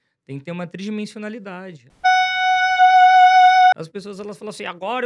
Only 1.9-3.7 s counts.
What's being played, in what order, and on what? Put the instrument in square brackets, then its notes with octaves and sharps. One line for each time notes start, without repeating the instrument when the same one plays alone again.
[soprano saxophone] F#5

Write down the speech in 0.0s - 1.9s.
Tem que ter uma tridimensionalidade.